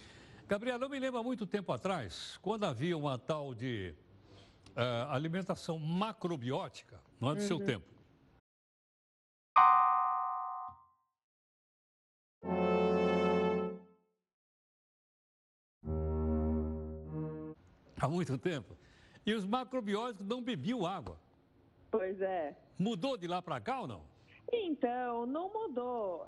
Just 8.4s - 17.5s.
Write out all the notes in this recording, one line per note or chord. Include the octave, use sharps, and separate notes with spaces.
F#5 G5 A#5 C6 D6 D#6
F2 F#3 A3 C4 A4
D#2
D#3